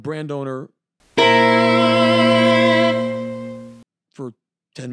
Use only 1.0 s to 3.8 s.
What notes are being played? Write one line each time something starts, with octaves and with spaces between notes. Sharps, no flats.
A#2 E4 A#4 C5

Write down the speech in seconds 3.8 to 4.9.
for 10